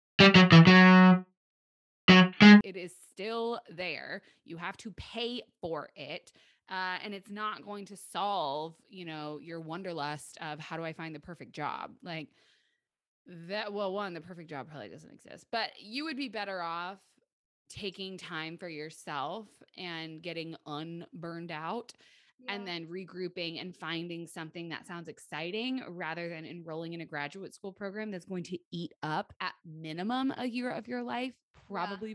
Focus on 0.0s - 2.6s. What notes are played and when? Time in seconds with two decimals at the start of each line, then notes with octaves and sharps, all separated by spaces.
0.20 G3
0.35 F#3
0.52 E3
0.67 F#3
2.10 F#3
2.42 G#3